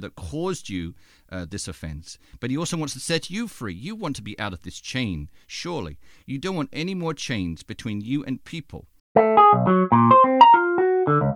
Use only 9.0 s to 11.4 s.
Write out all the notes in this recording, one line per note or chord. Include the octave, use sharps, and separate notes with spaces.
A3
G#4
B1
F#3
A#2
C5
C4
A#5
F4
F#4
D3
C#2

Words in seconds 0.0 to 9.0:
that caused you uh, this offense. But He also wants to set you free. You want to be out of this chain, surely. You don't want any more chains between you and people.